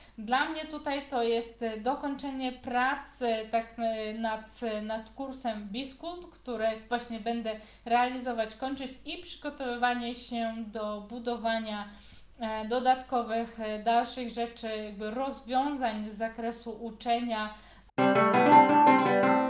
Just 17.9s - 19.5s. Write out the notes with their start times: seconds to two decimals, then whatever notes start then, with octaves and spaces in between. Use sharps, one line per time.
17.98 G3 C4
18.15 G3 A3
18.33 A2 B3
18.46 D4
18.51 G3 C4
18.69 A2 D4
18.86 G3 C4
18.98 C4
19.05 G3 B3
19.23 A2 C4